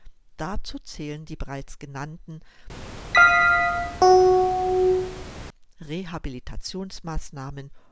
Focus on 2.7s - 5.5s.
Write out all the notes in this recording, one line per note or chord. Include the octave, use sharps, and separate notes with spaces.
F5 D#6 B6
F#4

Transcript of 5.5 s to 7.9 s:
Rehabilitationsmaßnahmen